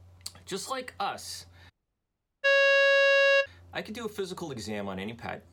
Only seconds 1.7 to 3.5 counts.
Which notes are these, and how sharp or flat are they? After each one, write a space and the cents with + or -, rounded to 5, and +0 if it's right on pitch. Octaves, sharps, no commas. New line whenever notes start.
C#5 -5